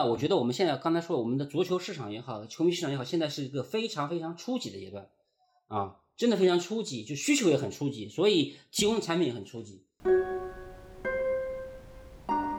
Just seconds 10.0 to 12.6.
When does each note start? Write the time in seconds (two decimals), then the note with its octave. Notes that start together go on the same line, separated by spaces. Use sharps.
10.05 F#4 C#5
11.05 C5
12.29 D4 A#5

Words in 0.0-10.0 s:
我觉得我们现在刚才说我们的足球市场也好，球迷市场也好，现在是一个非常非常初级的阶段啊。真的非常初级，就需求也很初级，所以提供产品也很初级。